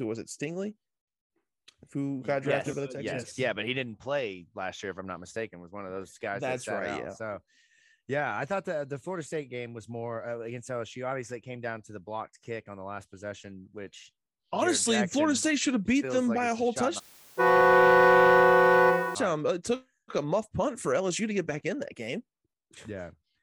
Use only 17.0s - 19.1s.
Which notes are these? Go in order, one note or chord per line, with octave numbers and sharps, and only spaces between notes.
F3 F#4 B4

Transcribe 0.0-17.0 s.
Who was it? Stingley, who got drafted by the Texans. Yes, yeah, but he didn't play last year, if I'm not mistaken. Was one of those guys. That's sat right, out. yeah. So, yeah, I thought the the Florida State game was more uh, against LSU. Obviously, it came down to the blocked kick on the last possession, which Honestly, Jackson Florida State should have beat them like by a whole shot in the